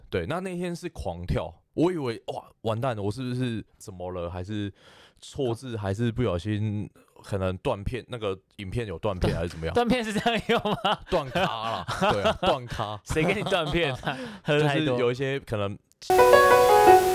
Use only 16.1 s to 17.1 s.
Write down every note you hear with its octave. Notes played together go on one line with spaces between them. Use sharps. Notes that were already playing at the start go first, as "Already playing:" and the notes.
Already playing: F#4
B4
C#5
B4
G#4
F#4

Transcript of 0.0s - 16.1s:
对，那那天是狂跳，我以为哇完蛋了，我是不是怎么了？还是错字？还是不小心？可能断片，那个影片有断片还是怎么样？断片是这样用吗？断卡了，对啊， 断卡。谁给你断片？就是有一些可能